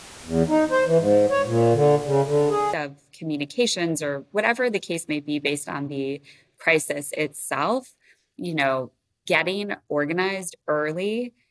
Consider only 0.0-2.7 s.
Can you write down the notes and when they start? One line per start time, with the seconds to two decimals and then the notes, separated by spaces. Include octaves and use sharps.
0.24 E2
0.49 D#4
0.71 C5
0.85 E3
0.98 G#2
1.30 C#5
1.45 A#2
1.73 D3
2.05 C#3
2.26 D3
2.50 G#4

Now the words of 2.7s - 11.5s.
of communications or whatever the case may be based on the crisis itself you know getting organized early